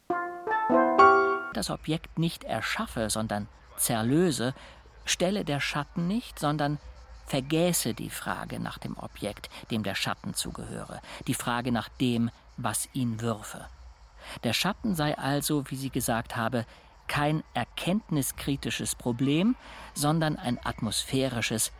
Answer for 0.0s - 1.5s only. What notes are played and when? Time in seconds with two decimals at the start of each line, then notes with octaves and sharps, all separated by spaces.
0.10 F4
0.47 A4 A5
0.70 B3 E4 C5
0.98 G4 C#6 F6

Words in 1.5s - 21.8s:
das Objekt nicht erschaffe, sondern zerlöse, stelle der Schatten nicht, sondern vergäße die Frage nach dem Objekt, dem der Schatten zugehöre, die Frage nach dem, was ihn würfe. Der Schatten sei also, wie sie gesagt habe, kein erkenntniskritisches Problem, sondern ein atmosphärisches